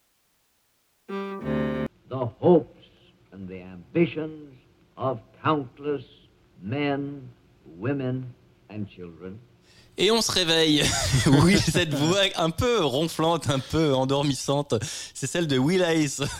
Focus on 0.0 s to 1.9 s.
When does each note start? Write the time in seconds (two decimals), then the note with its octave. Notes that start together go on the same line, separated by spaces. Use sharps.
1.09 G3
1.41 D2 C3